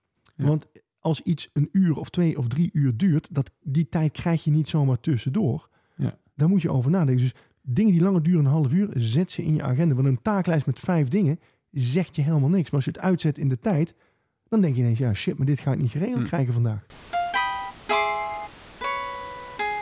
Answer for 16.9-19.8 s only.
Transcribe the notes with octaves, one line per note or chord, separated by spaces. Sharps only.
F5
G5 B5 D#6
G#4 E5 C6 D6
B4 C#5
G#4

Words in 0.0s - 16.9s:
Ja. Want als iets een uur of twee of drie uur duurt, dat, die tijd krijg je niet zomaar tussendoor. Ja. Daar moet je over nadenken. Dus dingen die langer duren een half uur, zet ze in je agenda. Want een taaklijst met vijf dingen zegt je helemaal niks. Maar als je het uitzet in de tijd, dan denk je ineens, ja shit, maar dit ga ik niet geregeld Hm. krijgen vandaag.